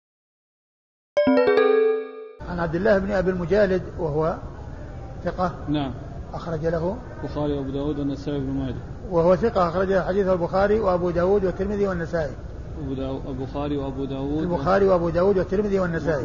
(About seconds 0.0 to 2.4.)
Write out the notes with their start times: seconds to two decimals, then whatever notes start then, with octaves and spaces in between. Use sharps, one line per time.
1.17 D5
1.27 C4
1.37 B4
1.47 G#4
1.57 A4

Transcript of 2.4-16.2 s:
عن عبد الله بن أبي المجالد وهو ثقة نعم. أخرج له البخاري وأبو داود والنسائي بن ماجه. وهو ثقة أخرج حديث البخاري وأبو داود والترمذي والنسائي. البخاري وأبو داود البخاري وأبو داود والترمذي والنسائي.